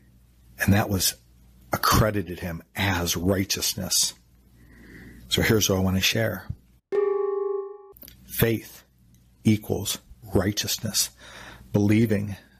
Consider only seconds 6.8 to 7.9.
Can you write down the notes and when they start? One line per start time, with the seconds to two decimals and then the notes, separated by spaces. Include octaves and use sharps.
6.92 G4 G#4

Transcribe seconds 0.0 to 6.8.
and that was accredited him as righteousness. So here's what I want to share